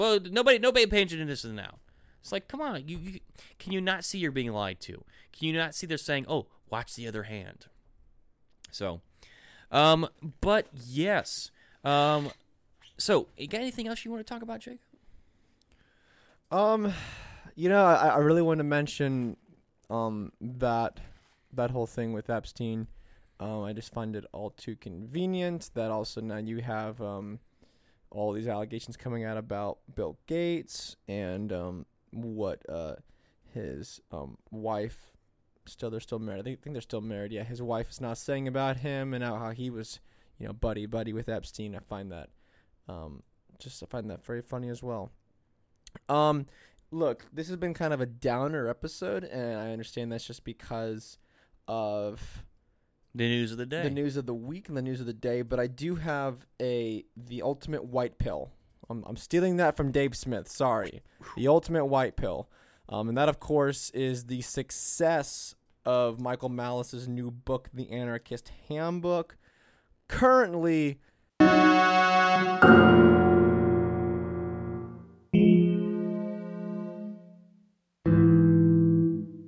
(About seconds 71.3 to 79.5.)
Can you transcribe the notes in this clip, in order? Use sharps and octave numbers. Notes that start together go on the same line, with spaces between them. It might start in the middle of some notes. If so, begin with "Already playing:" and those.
F#3 D#4
F1 A#2 A#3 F#4 F6
F3 G#3
G#2 E3